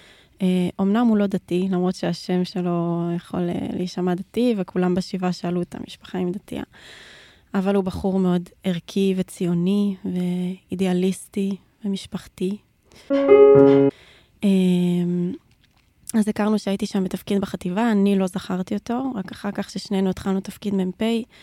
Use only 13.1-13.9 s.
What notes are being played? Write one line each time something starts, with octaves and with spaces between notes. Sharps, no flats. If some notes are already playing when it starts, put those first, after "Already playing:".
Already playing: C#4
G#4
C#3